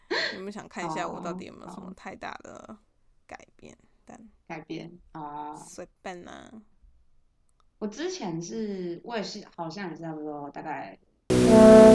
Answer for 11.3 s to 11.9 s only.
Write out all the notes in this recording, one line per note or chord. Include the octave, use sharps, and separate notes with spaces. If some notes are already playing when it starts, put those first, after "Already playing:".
Already playing: B1 B2
A3